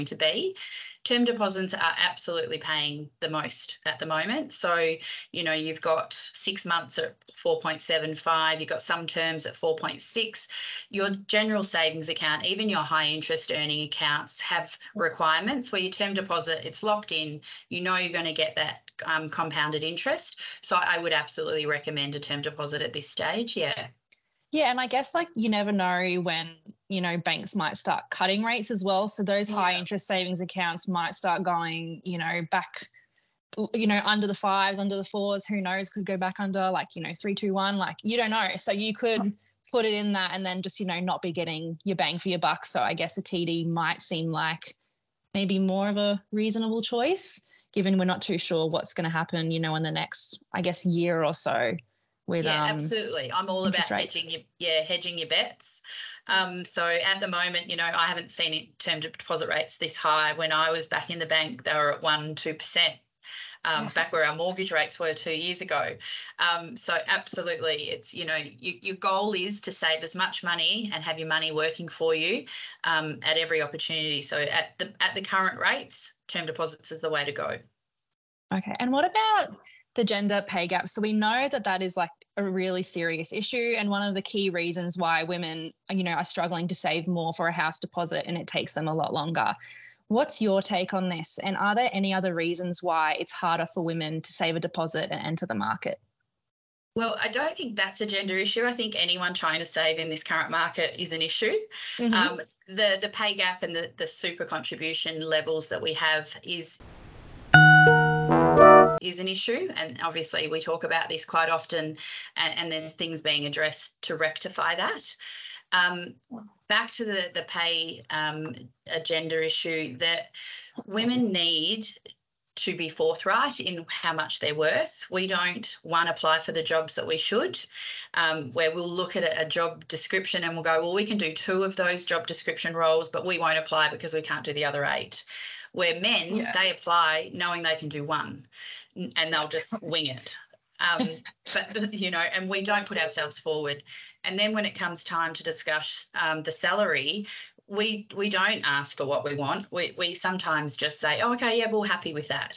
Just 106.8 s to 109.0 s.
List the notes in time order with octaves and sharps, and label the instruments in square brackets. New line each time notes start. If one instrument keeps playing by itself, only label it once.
[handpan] D#3 [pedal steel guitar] F#5
[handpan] A#4
[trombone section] E2
[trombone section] A#3 D#4 F#4 [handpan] A#4 E5 [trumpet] D5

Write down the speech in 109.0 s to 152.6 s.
is an issue, and obviously we talk about this quite often, and, and there's things being addressed to rectify that. Um, back to the the pay um, agenda issue that women need to be forthright in how much they're worth. We don't one apply for the jobs that we should, um, where we'll look at a, job description and we'll go, well, we can do two of those job description roles, but we won't apply because we can't do the other eight. Where men, yeah. they apply knowing they can do one, and they'll just wing it. Um, but you know, and we don't put ourselves forward. And then when it comes time to discuss um, the salary, we we don't ask for what we want. We we sometimes just say, oh, okay, yeah, we're happy with that.